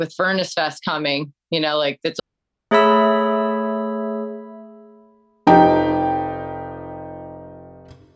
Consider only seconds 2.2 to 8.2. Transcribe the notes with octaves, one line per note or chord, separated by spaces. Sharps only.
A3 G#4 C#5 E5 B5 E6
F1 F3 D#4 G4 G5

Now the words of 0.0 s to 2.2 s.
with Furnace Fest coming, you know, like it's